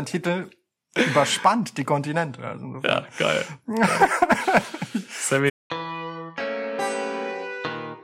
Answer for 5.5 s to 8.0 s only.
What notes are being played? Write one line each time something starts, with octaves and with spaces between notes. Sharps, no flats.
E3 B4
F#2 A3 A#3 C#4 C#5
G4 B4
A#2 D#3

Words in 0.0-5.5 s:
Titel überspannt die Kontinente. Also, Ja, geil. Sammy